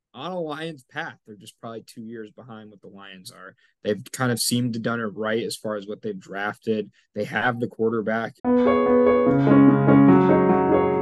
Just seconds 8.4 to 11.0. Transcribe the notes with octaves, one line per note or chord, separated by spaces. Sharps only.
B3
G#4 C#5
B3
G#4 C#5
C#3
G#3 C#4
C#3
G#3 C#4
F#3
D#4 G#4 C#5
F#3
D#4 G#4 C#5